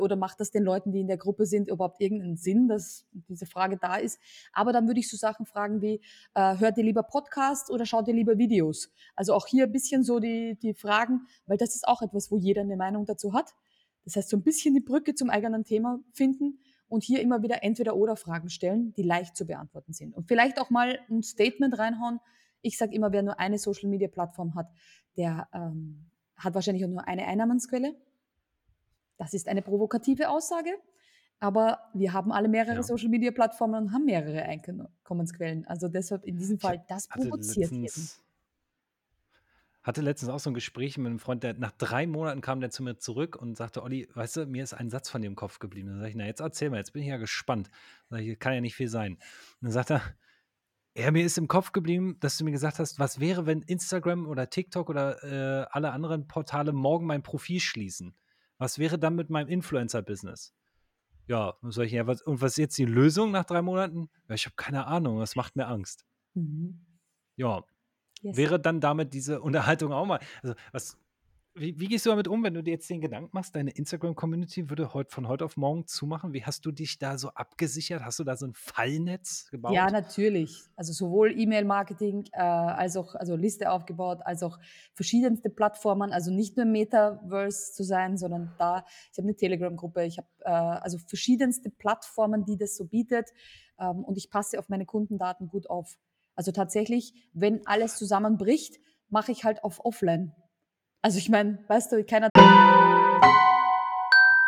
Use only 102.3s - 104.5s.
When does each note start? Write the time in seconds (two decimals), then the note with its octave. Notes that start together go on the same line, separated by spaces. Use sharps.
102.35 F3 G3 B4 A#5 B5
103.22 F#5 C6 B6
104.12 G6